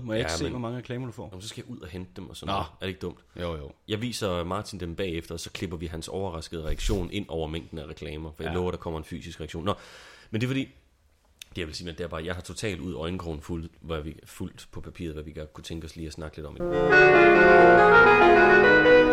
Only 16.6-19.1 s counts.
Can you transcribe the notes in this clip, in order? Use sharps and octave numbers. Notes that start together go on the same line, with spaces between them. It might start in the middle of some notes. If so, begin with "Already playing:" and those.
Already playing: F3
D3
G#4
D4 F#4
G#3 F4
F3 F#4
A#2
A#2 G#4
A#4
B3
G#4
G#3 F4
F#4
D3
F#4
D#4 B4
B3 B4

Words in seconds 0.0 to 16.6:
Må jeg ikke Ja, se, men- hvor mange reklamer du får? Jamen, så skal jeg ud og hente dem og sådan Nå. noget. Er det ikke dumt? Jo, jo. Jeg viser Martin dem bagefter, og så klipper vi hans overraskede reaktion ind over mængden af reklamer. For jeg Ja. lover, der kommer en fysisk reaktion. Nå, men det er fordi, det jeg vil sige, det er bare, jeg har totalt ud øjenkrogen fuldt, hvad vi, fuldt på papiret, hvad vi godt kunne tænke os lige at snakke lidt om i